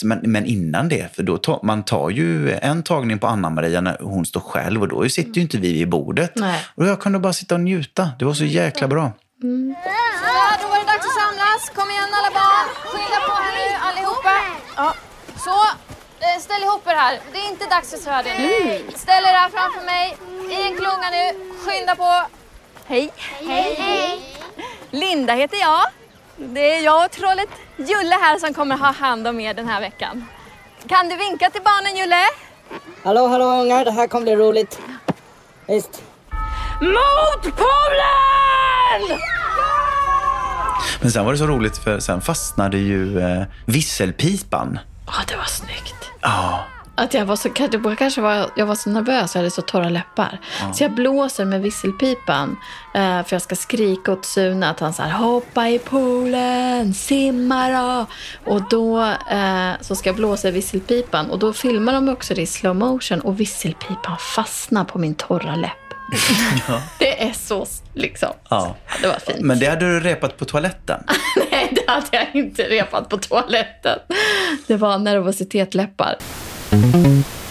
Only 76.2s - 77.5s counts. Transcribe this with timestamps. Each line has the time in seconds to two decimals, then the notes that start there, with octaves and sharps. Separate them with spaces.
76.72 G#2
76.83 B2
76.94 F3
77.04 C#3